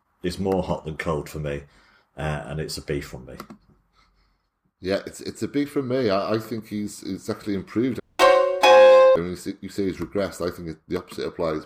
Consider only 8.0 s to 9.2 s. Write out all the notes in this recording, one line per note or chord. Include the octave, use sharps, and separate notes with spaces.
F#4 C5 C#5
F#4 C5 G#5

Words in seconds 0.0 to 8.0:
is more hot than cold for me, uh, and it's a B from me. Yeah, it's it's a big from me. I, I think he's he's actually improved.